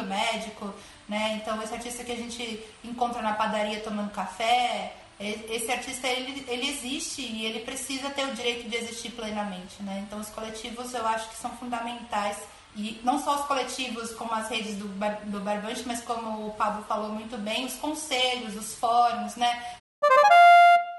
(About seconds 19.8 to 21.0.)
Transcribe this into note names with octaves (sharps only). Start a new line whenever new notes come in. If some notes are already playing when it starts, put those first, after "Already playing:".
D5
C5
D5
G#5
F5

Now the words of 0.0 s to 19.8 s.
médico, né? Então, esse artista que a gente encontra na padaria tomando café, esse artista ele, ele existe e ele precisa ter o direito de existir plenamente, né? Então os coletivos eu acho que são fundamentais e não só os coletivos como as redes do, bar, do Barbante, mas como o Pablo falou muito bem, os conselhos, os fóruns, né?